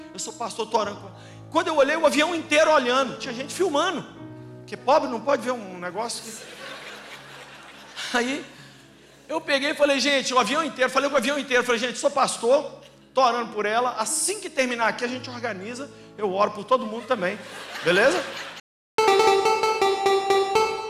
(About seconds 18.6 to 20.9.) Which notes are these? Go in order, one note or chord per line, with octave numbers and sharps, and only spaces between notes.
A4
G4
A4
G4
A4
A4
G4
G4
G4
A4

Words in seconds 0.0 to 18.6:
Eu sou pastor, estou orando. Quando eu olhei, o avião inteiro olhando, tinha gente filmando. Porque pobre não pode ver um negócio que... Aí, eu peguei e falei, gente, o avião inteiro, falei com o avião inteiro, falei, gente, sou pastor, estou orando por ela. Assim que terminar aqui, a gente organiza, eu oro por todo mundo também. Beleza?